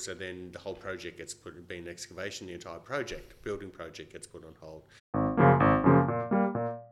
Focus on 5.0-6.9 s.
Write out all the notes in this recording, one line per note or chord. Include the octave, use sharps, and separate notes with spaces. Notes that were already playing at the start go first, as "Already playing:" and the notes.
G#1
F#2 C#3 F3 A#3
G#1
F#2 C#3 F3 A#3
A#2
G3 A#3
A#2